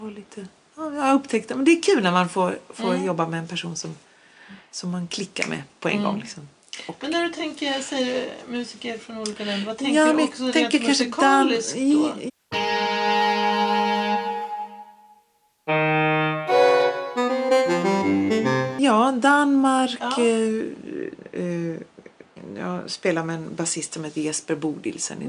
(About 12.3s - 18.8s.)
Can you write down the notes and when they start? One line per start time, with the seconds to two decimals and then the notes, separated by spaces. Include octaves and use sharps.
12.54 G#3 A#4 G#5
15.69 D#3
16.49 C#3 F#4 B4 C#5
17.17 B3
17.29 C4
17.51 C4
17.68 F3
17.84 G3
18.04 G2
18.30 A3
18.44 C3